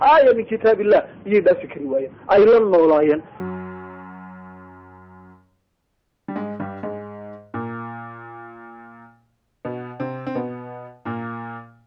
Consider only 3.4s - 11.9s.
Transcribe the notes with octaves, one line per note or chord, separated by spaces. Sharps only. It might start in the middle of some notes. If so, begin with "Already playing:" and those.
Already playing: F#2 F#3
G3
G#2 G#3
G2 G3
G#2 G#3
A#2 A#3
B2 B3
C3 C4
C4
B2 B3
A#2 A#3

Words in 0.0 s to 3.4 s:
Aaya min kitaab illah iyay dhaafi kari waayeen. Ay la noolaayeen.